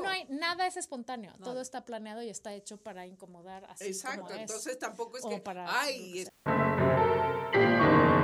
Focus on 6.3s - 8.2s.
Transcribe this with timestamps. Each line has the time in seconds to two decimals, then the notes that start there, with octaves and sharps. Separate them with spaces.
6.46 F#1 A3 E5
6.78 F#2 C3
6.97 A4 A#4
7.53 G#1 A#2 G4 B6 C7 F#7
7.79 F#1 E2 D#3 D#4 C#6